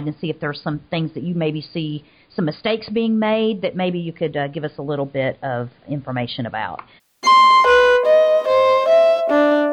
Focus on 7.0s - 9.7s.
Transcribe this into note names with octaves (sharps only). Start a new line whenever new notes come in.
C6
B4
D#5
C5
E5
D4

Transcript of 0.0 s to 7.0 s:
and see if there's some things that you maybe see some mistakes being made that maybe you could uh, give us a little bit of information about.